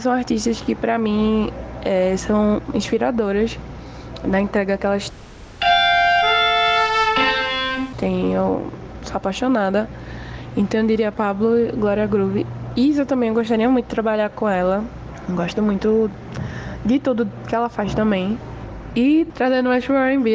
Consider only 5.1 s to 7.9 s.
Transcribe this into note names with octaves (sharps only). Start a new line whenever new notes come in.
F5 G5
A4
C4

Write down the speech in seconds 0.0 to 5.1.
são artistas que para mim é, são inspiradoras da entrega que elas